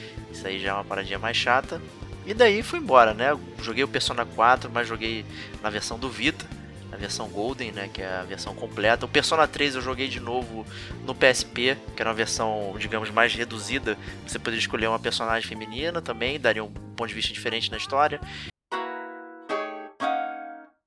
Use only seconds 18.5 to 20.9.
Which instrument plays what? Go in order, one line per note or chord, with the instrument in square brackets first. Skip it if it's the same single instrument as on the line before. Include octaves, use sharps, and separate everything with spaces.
[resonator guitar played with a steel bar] A#3 E4 F#4 B4 A#5
A3 D#4 G4 G#4 C#5
A#3 C#4 D#4 F5 F#5